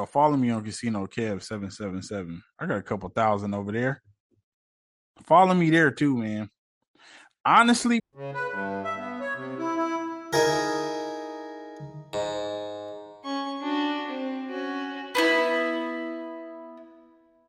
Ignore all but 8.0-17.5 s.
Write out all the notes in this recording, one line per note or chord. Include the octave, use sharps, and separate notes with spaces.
C#3
B4
G2
E5
B3
C#5
C3
E4
E4
D#4 E4 G#4 A#4
G#2
C#4 C#6
D4 F#4
C4
C#4 F#4
B3 D4 E4